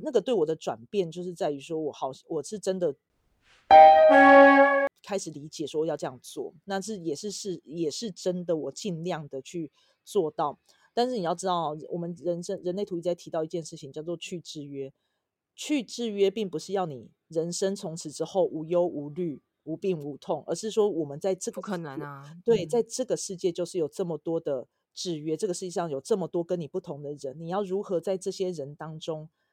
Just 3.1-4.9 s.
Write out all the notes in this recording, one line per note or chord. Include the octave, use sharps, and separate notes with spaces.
D#5 G5
C#4 C#5